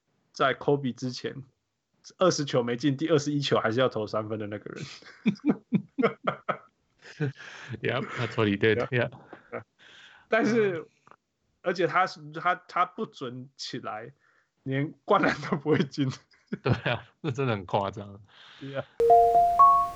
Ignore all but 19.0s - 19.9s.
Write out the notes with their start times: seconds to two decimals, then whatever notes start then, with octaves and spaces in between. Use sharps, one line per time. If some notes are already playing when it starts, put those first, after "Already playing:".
Already playing: A#4
19.10 F5
19.35 F5
19.59 C#6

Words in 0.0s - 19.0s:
在 Kobe 之前 二十球没进，第二十一球还是要投三分的那个人。Yeah, that's what he did. Yeah. 但是，而且他是他他不准起来，连灌篮都不会进。对啊，那真的很夸张。Yeah,